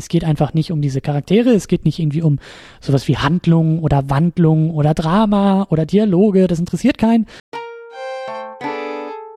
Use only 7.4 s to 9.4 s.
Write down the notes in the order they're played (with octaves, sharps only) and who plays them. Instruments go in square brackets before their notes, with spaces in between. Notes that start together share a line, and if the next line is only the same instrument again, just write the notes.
[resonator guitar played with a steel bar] A#4 A#5
[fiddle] C5 G5
[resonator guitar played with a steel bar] A3
[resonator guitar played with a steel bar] B3 D4 [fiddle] G#4 A4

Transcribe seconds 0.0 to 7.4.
Es geht einfach nicht um diese Charaktere, es geht nicht irgendwie um sowas wie Handlung oder Wandlung oder Drama oder Dialoge, das interessiert keinen,